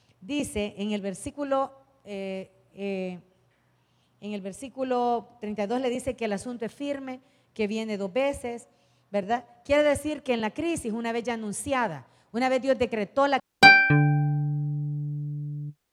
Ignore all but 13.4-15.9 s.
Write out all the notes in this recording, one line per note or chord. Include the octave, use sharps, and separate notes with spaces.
G5
D3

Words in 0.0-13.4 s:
dice en el versículo, eh, eh, en el versículo 32 le dice que el asunto es firme, que viene dos veces, ¿verdad? Quiere decir que en la crisis, una vez ya anunciada, una vez Dios decretó la